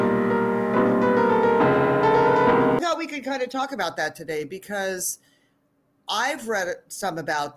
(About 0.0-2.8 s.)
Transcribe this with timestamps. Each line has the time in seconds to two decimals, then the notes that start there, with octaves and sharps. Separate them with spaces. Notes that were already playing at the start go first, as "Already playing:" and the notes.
Already playing: B1 A#2 G3 A#4
0.30 A#4
0.73 B1 A#2 G3 C4 B4
1.02 B4
1.17 A#4
1.30 A4
1.43 A#4
1.60 F1 F2 C#3
2.03 A4
2.14 A#4
2.25 B4
2.36 B4
2.47 C#2 C3 E3 G#3 B3 A#4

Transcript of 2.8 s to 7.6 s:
thought we could kind of talk about that today because I've read some about